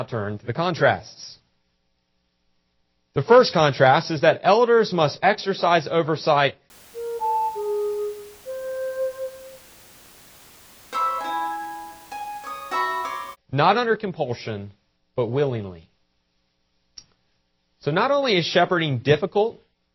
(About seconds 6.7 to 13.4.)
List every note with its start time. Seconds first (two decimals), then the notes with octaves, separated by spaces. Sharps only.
6.95 A#4
7.20 A5
7.55 G#4
8.46 C5
10.93 C5 C#5 E5 B5
11.20 E4 G#5
12.12 G#5
12.44 C#5 D#6
12.71 F#4 E5 B5 C#6
13.05 C#5 C6 D6